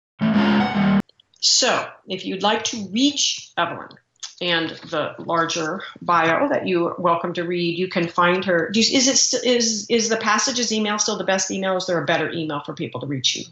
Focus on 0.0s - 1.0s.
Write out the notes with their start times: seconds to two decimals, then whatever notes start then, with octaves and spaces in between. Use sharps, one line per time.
0.21 E3 A3
0.34 G#3 B3 C#4 F4 A#5
0.60 F#5
0.75 G3 A#3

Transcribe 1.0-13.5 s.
so, if you'd like to reach Evelyn and the larger bio that you're welcome to read, you can find her. Is it st- is is the passages email still the best email? Is there a better email for people to reach you?